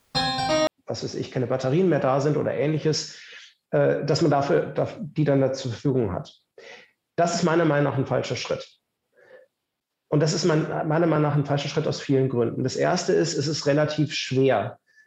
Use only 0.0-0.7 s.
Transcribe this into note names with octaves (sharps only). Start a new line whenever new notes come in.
C4 G#5
G5
D#4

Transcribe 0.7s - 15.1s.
was weiß ich, keine Batterien mehr da sind oder ähnliches, äh, dass man dafür, dafür, die dann da zur Verfügung hat. Das ist meiner Meinung nach ein falscher Schritt. Und das ist mein, meiner Meinung nach ein falscher Schritt aus vielen Gründen. Das erste ist, es ist relativ schwer,